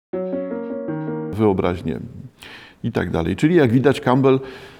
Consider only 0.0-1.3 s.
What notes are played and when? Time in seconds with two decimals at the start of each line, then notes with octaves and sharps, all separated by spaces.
0.13 F#3
0.32 C#4
0.51 A#3
0.70 C#4
0.88 D#3
1.07 A#3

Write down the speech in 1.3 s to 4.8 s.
wyobraźnię i tak dalej. Czyli jak widać, Campbell